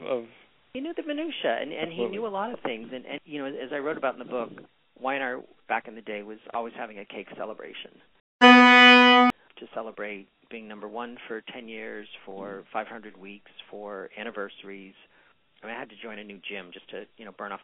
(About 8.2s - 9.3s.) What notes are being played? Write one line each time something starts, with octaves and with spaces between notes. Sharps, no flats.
B3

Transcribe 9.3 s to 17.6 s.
to celebrate being number one for 10 years, for 500 weeks, for anniversaries. I mean, I had to join a new gym just to, you know, burn off